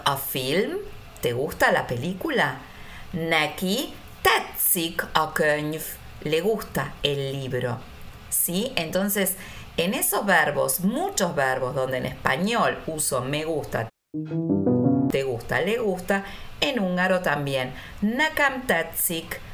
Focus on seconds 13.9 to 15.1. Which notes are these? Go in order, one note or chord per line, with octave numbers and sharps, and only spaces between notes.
D#3
E3
G2 G3
B2 B3
C#3 C#4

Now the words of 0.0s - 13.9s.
a film. ¿Te gusta la película? Neki tetszik a könyv. Le gusta el libro. ¿Sí? Entonces, en esos verbos, muchos verbos donde en español uso me gusta,